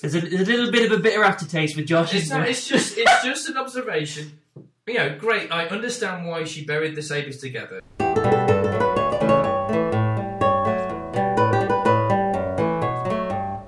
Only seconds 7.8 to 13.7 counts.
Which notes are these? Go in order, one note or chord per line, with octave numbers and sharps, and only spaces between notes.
E2 G4
A4
B2 G3
A4
G2 A4
A4
F#3 A3
B4
D2 C#5
D5
C#3 E3 A3
C#5
G2 C#5
E3 A3
A2
G3
G2 C#5
F#3 A3
E2
B2 G3
A2 B4
G4
G3
B4
A2 B4
G3
F#2
E3 A3
B2 C#5
F#3
A3
G2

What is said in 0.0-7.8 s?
There's a, there's a little bit of a bitter aftertaste with Josh. It's, it's just it's just an observation. You know, great. I understand why she buried the sabers together.